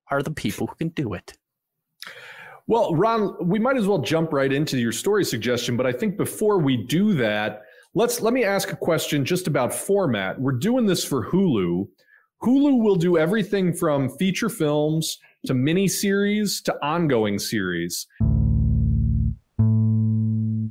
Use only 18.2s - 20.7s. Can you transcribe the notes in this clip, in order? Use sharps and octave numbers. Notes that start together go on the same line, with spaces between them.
A1 D2 A2
A2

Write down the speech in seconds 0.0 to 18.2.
are the people who can do it. Well, Ron, we might as well jump right into your story suggestion, but I think before we do that, let's let me ask a question just about format. We're doing this for Hulu. Hulu will do everything from feature films to mini series to ongoing series.